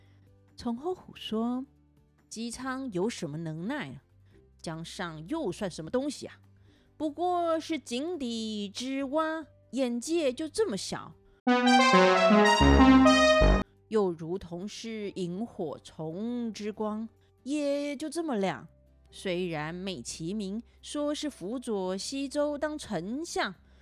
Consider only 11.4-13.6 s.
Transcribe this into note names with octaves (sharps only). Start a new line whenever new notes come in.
B3
G5
C5
F#3
E5
G#3
A#5
C#2
C4
D#5
G1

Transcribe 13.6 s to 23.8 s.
又如同是萤火虫之光，也就这么亮。虽然美其名说是辅佐西周当丞相，